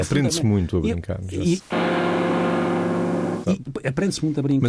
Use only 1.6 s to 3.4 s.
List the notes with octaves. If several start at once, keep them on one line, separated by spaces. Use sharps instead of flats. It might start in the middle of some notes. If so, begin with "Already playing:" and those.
G#2 B2 F3